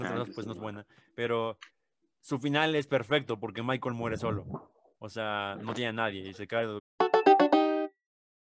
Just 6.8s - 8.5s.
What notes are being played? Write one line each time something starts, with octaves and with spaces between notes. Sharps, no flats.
F#4 A4
F#4 A4
D#4 G4
D4 F#4
D#4 G4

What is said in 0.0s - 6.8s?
otras pues no es buena, pero su final es perfecto porque Michael muere solo. O sea, no tiene a nadie y se cae